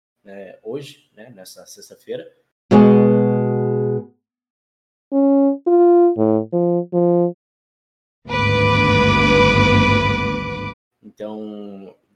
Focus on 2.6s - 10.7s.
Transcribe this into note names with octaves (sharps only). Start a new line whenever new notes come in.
B2 G#3 B3 F#4 G#4
C#4
F4
A2
F3
F3
G#1 D2 G2 B3 B4 D6